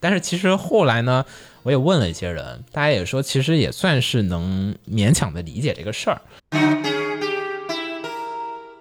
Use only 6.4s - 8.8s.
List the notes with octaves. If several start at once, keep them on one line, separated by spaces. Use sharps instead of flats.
D3 F#3 D#4
C#4 G#4
G4
E4
A#4